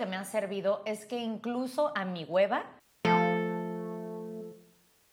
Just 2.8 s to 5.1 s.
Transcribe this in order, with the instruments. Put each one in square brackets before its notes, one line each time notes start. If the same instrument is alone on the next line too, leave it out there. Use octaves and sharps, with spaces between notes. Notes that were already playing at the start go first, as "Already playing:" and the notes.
[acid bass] F3 [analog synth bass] A3 [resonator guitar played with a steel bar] A4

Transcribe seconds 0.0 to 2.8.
que me ha servido es que incluso a mi hueva